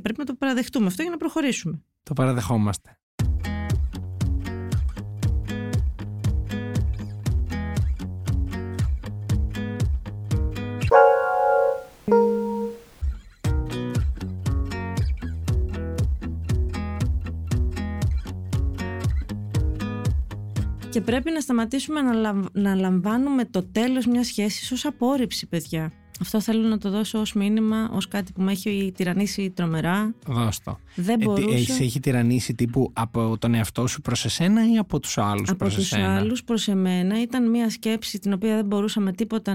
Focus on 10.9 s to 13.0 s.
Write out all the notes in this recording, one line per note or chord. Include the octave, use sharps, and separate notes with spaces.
A#4 C5 C#5 F#5 G#5 F6
G#3 A#4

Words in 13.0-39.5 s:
Και πρέπει να σταματήσουμε να, λαμ- να λαμβάνουμε το τέλος μιας σχέσης ως απόρριψη, παιδιά. Αυτό θέλω να το δώσω ως μήνυμα, ως κάτι που με έχει τυραννίσει τρομερά. Δώσ' το. Δεν μπορούσα... Έχεις, έχει τυραννίσει τύπου από τον εαυτό σου προς εσένα ή από τους άλλους από προς τους εσένα; άλλους προς εμένα ήταν μια σκέψη την οποία δεν μπορούσα με τίποτα